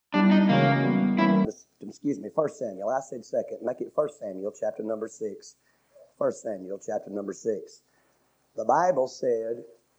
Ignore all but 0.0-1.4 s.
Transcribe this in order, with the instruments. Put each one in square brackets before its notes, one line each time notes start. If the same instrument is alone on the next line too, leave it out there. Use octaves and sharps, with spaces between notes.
[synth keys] G3 B3 E4 [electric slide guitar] D4
[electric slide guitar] D#4
[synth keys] C#3 E3 G#3 C#4 F#4 [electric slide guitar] A#3
[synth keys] E3 G3 B3
[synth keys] E3 G3 A#3 C#4 [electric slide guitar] E4